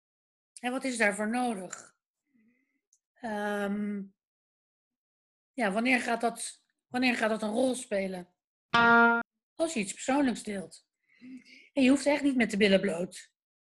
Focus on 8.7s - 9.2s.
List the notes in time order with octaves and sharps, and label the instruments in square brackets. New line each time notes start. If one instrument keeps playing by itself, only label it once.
[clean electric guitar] A#3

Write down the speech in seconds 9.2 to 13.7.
Als je iets persoonlijks deelt. En je hoeft echt niet met de billen bloot.